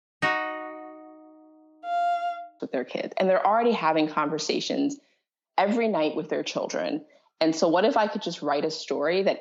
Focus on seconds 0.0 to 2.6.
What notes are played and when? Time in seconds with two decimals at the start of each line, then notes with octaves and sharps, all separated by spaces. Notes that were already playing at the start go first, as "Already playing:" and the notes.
0.22 D#4 F#4
1.85 F5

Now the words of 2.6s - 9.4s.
with their kids and they're already having conversations every night with their children. And so, what if I could just write a story that